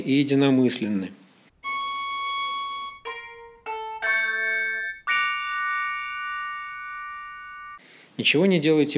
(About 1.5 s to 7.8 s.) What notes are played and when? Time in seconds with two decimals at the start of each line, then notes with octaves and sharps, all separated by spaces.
1.64 C#6
3.05 A#4 C6
3.66 A4
4.02 A3 C#6 G6 A6 C#7
5.07 D6 F#6 A#6 C#7 D7 F7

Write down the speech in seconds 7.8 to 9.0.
Ничего не делайте